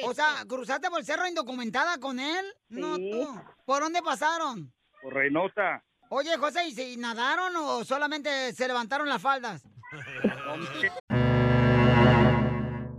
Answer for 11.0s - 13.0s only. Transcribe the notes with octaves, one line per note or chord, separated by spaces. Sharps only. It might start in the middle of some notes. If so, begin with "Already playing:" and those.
D2 B2